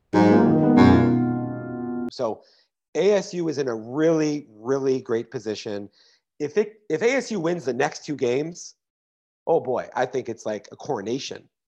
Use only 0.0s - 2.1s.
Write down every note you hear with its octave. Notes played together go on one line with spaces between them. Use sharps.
G#2 F#3
A#3 F4
D#3
G#3 B3
F#2 B2
F4